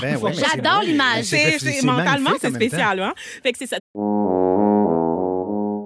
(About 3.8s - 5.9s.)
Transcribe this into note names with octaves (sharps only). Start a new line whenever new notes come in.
G#2
F#2
G#2
E2
F#2
G#2